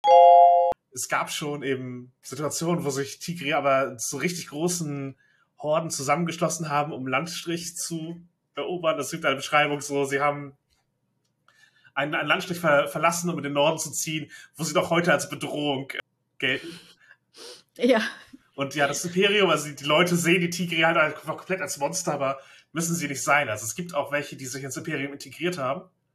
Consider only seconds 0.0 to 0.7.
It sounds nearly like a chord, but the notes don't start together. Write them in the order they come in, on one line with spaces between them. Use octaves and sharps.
G#5 C5 F5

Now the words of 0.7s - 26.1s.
es gab schon eben Situationen, wo sich Tigri aber zu richtig großen Horden zusammengeschlossen haben, um Landstrich zu erobern. Das gibt eine Beschreibung so, sie haben einen, einen Landstrich ver verlassen, um in den Norden zu ziehen, wo sie doch heute als Bedrohung gelten. Ja. Und ja, das Imperium, also die Leute sehen die Tigri halt einfach komplett als Monster, aber müssen sie nicht sein. Also es gibt auch welche, die sich ins Imperium integriert haben.